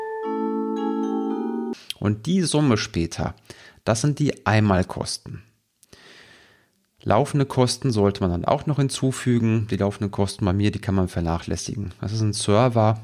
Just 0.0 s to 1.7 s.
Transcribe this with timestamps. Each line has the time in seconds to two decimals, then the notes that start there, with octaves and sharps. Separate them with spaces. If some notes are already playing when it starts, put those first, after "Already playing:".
Already playing: A4 A5
0.23 A3 C#4 E4
0.76 A3 C#4 E4 G#4 G#5
1.03 G4 G5
1.30 A#3 D#4 F#4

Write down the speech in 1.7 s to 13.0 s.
Und die Summe später, das sind die Einmalkosten. Laufende Kosten sollte man dann auch noch hinzufügen. Die laufenden Kosten bei mir, die kann man vernachlässigen. Das ist ein Server.